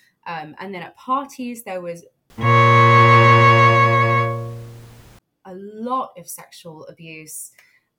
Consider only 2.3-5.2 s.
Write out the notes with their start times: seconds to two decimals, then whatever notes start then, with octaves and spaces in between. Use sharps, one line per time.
2.41 A#2 C#5